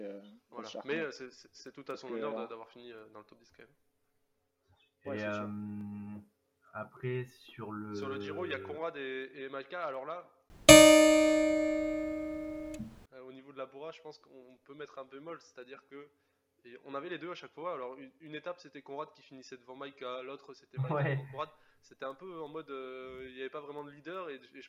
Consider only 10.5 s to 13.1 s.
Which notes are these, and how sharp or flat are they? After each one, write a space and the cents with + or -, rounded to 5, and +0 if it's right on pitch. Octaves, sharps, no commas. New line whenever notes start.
D#4 -10 D5 +0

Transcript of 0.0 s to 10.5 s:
Euh, Mais c'est tout à son honneur d'avoir fini dans le top 10 et après, sur le... Sur le Giro, il y a Conrad et, et Malka. Alors là,